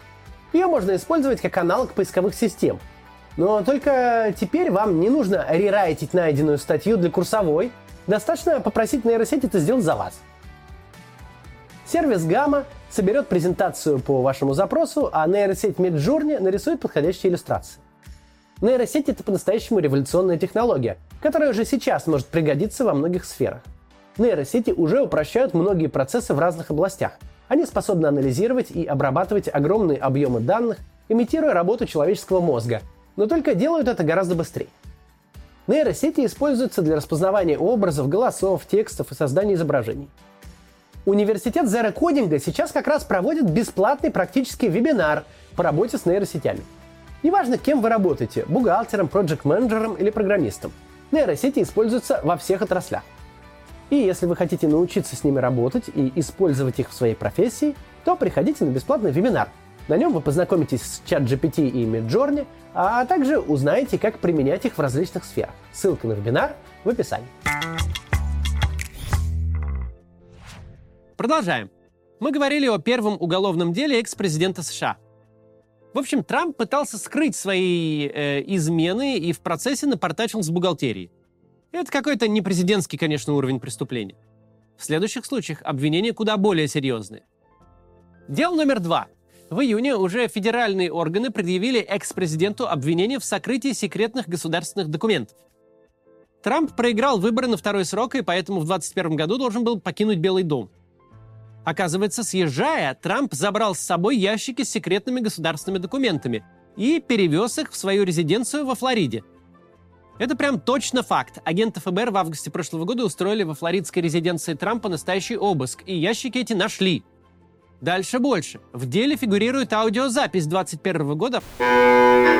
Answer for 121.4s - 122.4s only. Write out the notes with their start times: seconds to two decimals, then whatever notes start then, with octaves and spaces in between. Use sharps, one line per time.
121.60 B2
122.24 A2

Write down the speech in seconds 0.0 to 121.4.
Ее можно использовать как аналог поисковых систем– но только теперь вам не нужно рерайтить найденную статью для курсовой. Достаточно попросить нейросеть это сделать за вас. Сервис Gamma соберет презентацию по вашему запросу, а нейросеть Midjourney нарисует подходящие иллюстрации. Нейросеть— это по-настоящему революционная технология, которая уже сейчас может пригодиться во многих сферах. Нейросети уже упрощают многие процессы в разных областях. Они способны анализировать и обрабатывать огромные объемы данных, имитируя работу человеческого мозга, но только делают это гораздо быстрее. Нейросети используются для распознавания образов, голосов, текстов и создания изображений. Университет Coding сейчас как раз проводит бесплатный практический вебинар по работе с нейросетями. Неважно, кем вы работаете– бухгалтером, проект-менеджером или программистом. Нейросети используются во всех отраслях. И если вы хотите научиться с ними работать и использовать их в своей профессии, то приходите на бесплатный вебинар. На нем вы познакомитесь с ChatGPT и Midjourney, а также узнаете, как применять их в различных сферах. Ссылка на вебинар в описании. Продолжаем. Мы говорили о первом уголовном деле экс-президента США. В общем, Трамп пытался скрыть свои э, измены и в процессе напортачил с бухгалтерией. Это какой-то не президентский, конечно, уровень преступления. В следующих случаях обвинения куда более серьезные. Дело номер два. В июне уже федеральные органы предъявили экс-президенту обвинение в сокрытии секретных государственных документов. Трамп проиграл выборы на второй срок и поэтому в 2021 году должен был покинуть Белый дом– Оказывается, съезжая, Трамп забрал с собой ящики с секретными государственными документами и перевез их в свою резиденцию во Флориде. Это прям точно факт. Агенты ФБР в августе прошлого года устроили во флоридской резиденции Трампа настоящий обыск, и ящики эти нашли. Дальше больше. В деле фигурирует аудиозапись 2021 года,